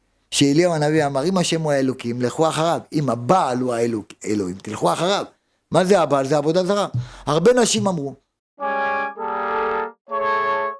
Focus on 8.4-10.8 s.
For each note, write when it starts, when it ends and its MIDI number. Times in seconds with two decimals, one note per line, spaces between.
8.61 9.07 55
8.61 9.07 56
8.61 9.07 61
8.61 9.07 73
8.61 9.07 80
8.61 9.07 86
9.18 9.84 55
9.18 9.84 58
9.18 9.84 68
9.18 9.84 69
10.10 10.69 57
10.10 10.69 68
10.10 10.69 69
10.10 10.69 73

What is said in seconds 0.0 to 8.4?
שאליהו הנביא אמר, אם השם הוא האלוקים, לכו אחריו. אם הבעל הוא האלוהים, תלכו אחריו. מה זה הבעל? זה עבודה זרה. הרבה נשים אמרו,